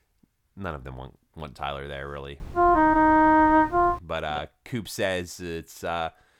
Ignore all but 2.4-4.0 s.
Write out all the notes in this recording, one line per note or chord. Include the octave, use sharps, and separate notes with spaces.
F4
D#4
D#4
F4